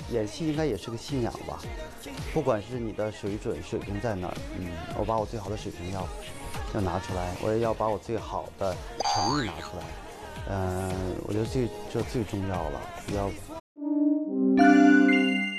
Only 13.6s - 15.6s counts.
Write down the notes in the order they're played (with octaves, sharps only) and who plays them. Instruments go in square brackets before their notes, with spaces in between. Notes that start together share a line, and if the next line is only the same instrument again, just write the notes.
[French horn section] D4 D#4
G3 C4
[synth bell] D4 F5 F#6
C7 F7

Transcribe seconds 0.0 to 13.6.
演戏应该也是个信仰吧，不管是你的水准水平在哪儿，嗯，我把我最好的水平要要拿出来，我也要把我最好的诚意拿出来。嗯，我觉得最这最重要了，要。